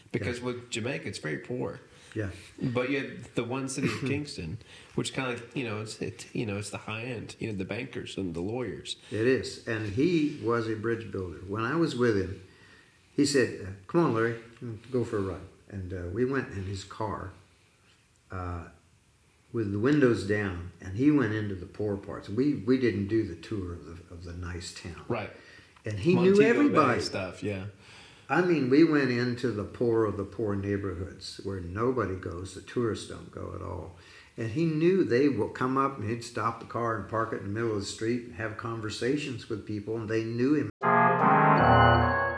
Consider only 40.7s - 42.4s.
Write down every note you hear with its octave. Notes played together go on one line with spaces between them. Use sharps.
C3 F3 A#3 G#4
D#3 F#3 G#3 A3 C4 C#4
E2 A#2 C4 F#6
C#5